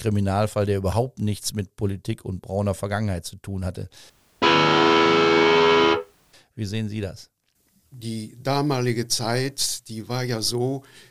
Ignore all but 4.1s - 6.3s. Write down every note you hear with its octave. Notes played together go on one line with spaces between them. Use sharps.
G#4 B4